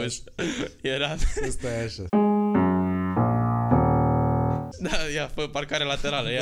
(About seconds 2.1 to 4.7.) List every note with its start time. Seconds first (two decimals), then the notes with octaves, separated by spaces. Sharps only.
2.13 G#3
2.55 F#2
3.17 A#1
3.71 D#1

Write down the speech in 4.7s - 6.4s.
da, ia, fă parcare laterală, ia.